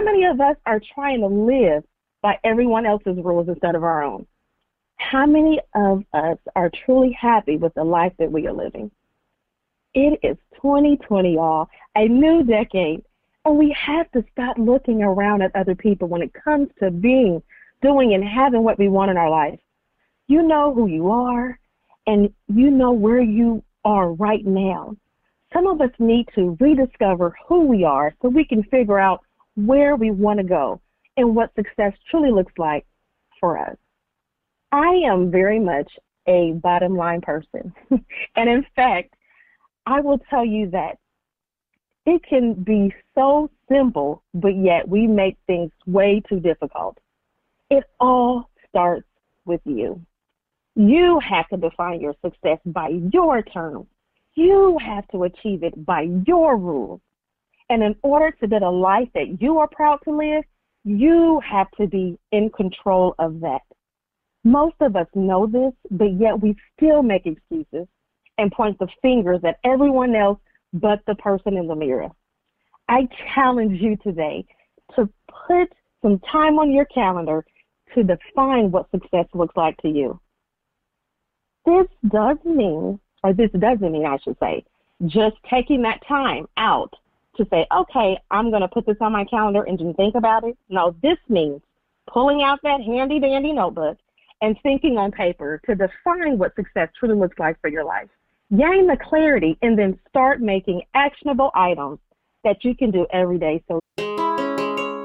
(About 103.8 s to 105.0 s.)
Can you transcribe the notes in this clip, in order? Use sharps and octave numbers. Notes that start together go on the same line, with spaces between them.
G#3
E4
C#4
G#3
C#5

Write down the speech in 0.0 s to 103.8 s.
many of us are trying to live by everyone else's rules instead of our own. How many of us are truly happy with the life that we are living? It is 2020, y'all, a new decade, and we have to stop looking around at other people when it comes to being, doing, and having what we want in our life. You know who you are, and you know where you are right now. Some of us need to rediscover who we are so we can figure out where we want to go and what success truly looks like for us. I am very much a bottom line person. and in fact, I will tell you that it can be so simple, but yet we make things way too difficult. It all starts with you. You have to define your success by your terms. You have to achieve it by your rules. And in order to build a life that you are proud to live, you have to be in control of that. Most of us know this, but yet we still make excuses and point the fingers at everyone else but the person in the mirror. I challenge you today to put some time on your calendar to define what success looks like to you. This does mean, or this doesn't mean, I should say, just taking that time out to say, okay, I'm going to put this on my calendar and just think about it. No, this means pulling out that handy dandy notebook and thinking on paper to define what success truly looks like for your life. Gain the clarity and then start making actionable items that you can do every day so